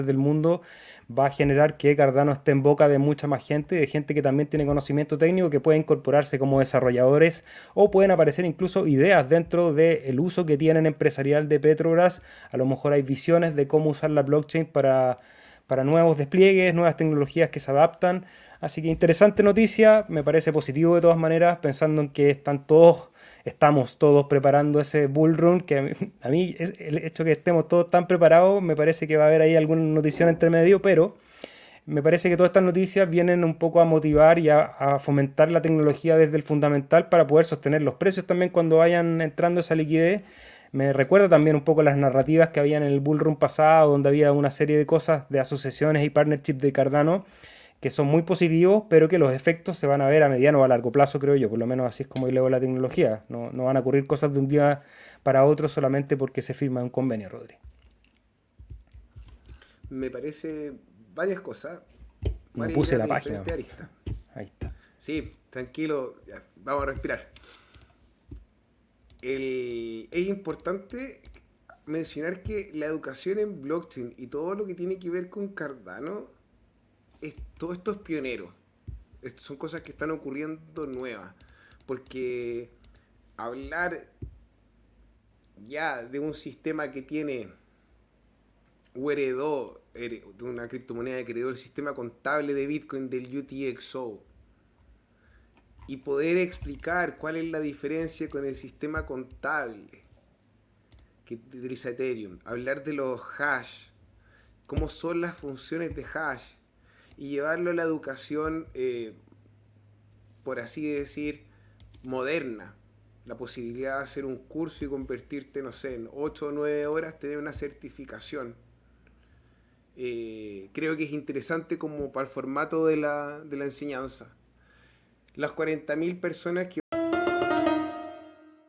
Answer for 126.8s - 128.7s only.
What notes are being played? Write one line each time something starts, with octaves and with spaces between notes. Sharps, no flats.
E4
F4
F4
F4
D#4
E4
D#4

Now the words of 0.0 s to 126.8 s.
del mundo, va a generar que Cardano esté en boca de mucha más gente, de gente que también tiene conocimiento técnico, que puede incorporarse como desarrolladores o pueden aparecer incluso ideas dentro del uso que tienen empresarial de Petrobras. A lo mejor hay visiones de cómo usar la blockchain para para nuevos despliegues, nuevas tecnologías que se adaptan. Así que interesante noticia, me parece positivo de todas maneras, pensando en que están todos, estamos todos preparando ese bull run, que a mí, el hecho que estemos todos tan preparados, me parece que va a haber ahí alguna noticia entre medio, pero me parece que todas estas noticias vienen un poco a motivar y a, fomentar la tecnología desde el fundamental para poder sostener los precios también cuando vayan entrando esa liquidez. Me recuerda también un poco las narrativas que había en el Bullrun pasado, donde había una serie de cosas de asociaciones y partnerships de Cardano que son muy positivos, pero que los efectos se van a ver a mediano o a largo plazo, creo yo. Por lo menos así es como leo la tecnología. No, no van a ocurrir cosas de un día para otro solamente porque se firma un convenio, Rodri. Me parece varias cosas. Me puse la página. Ahí está. Sí, tranquilo, vamos a respirar. es importante mencionar que la educación en blockchain y todo lo que tiene que ver con Cardano, es, todo esto es pionero. son cosas que están ocurriendo nuevas. Porque hablar ya de un sistema que tiene o heredó de una criptomoneda que heredó el sistema contable de Bitcoin del UTXO y poder explicar cuál es la diferencia con el sistema contable que utiliza Ethereum, hablar de los hash, cómo son las funciones de hash y llevarlo a la educación, eh, por así decir, moderna. La posibilidad de hacer un curso y convertirte, no sé, en 8 o 9 horas, tener una certificación eh, creo que es interesante como para el formato de la, de la enseñanza. Las 40.000 personas que